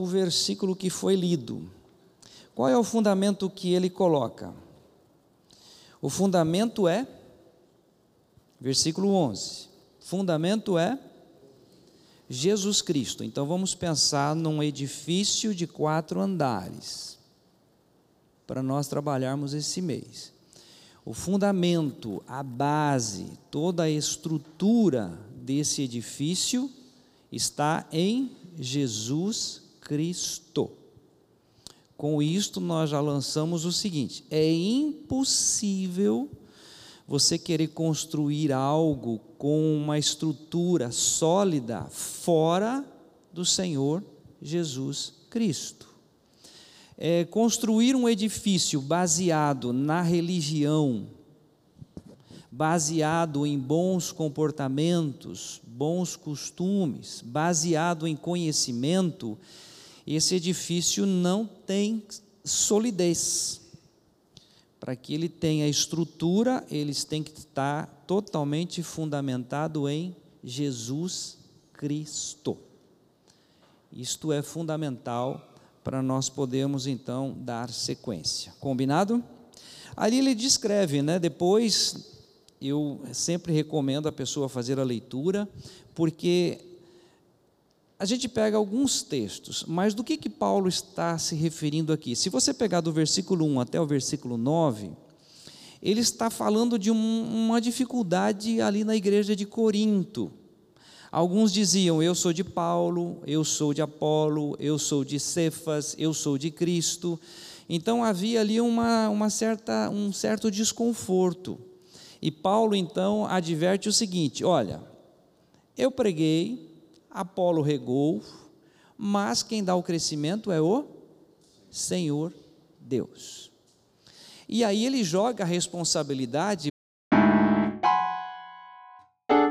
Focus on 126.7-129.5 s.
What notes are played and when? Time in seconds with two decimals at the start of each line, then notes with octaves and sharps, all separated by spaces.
127.12 D2 G#2 A3 E4 G#5
127.83 F#5 G#5 B5 C6
129.29 D4 G#4 A4 F#5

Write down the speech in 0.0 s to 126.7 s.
versículo que foi lido. Qual é o fundamento que ele coloca? O fundamento é versículo 11. Fundamento é Jesus Cristo. Então vamos pensar num edifício de quatro andares para nós trabalharmos esse mês. O fundamento, a base, toda a estrutura desse edifício está em Jesus Cristo. Com isto, nós já lançamos o seguinte: é impossível você querer construir algo com uma estrutura sólida fora do Senhor Jesus Cristo. É, construir um edifício baseado na religião, baseado em bons comportamentos, bons costumes, baseado em conhecimento, esse edifício não tem solidez. Para que ele tenha estrutura, eles têm que estar totalmente fundamentado em Jesus Cristo. Isto é fundamental para nós podermos então dar sequência. Combinado? Ali ele descreve, né? Depois eu sempre recomendo a pessoa fazer a leitura, porque a gente pega alguns textos, mas do que, que Paulo está se referindo aqui? Se você pegar do versículo 1 até o versículo 9, ele está falando de um, uma dificuldade ali na igreja de Corinto. Alguns diziam: Eu sou de Paulo, eu sou de Apolo, eu sou de Cefas, eu sou de Cristo. Então havia ali uma, uma certa, um certo desconforto. E Paulo então adverte o seguinte: Olha, eu preguei, Apolo regou, mas quem dá o crescimento é o Senhor Deus. E aí ele joga a responsabilidade